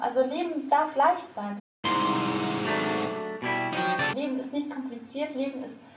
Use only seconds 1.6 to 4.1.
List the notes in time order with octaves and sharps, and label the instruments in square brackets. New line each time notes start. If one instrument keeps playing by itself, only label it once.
[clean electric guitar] C2 D#3 C6 [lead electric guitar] G#2 C3
[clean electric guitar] F#3 A3 D4
B2 G3 E4
[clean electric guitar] F3 F#3 [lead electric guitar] D#4 G5
[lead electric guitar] C#3 A4 [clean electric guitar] D5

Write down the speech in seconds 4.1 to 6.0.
Leben ist nicht kompliziert, Leben ist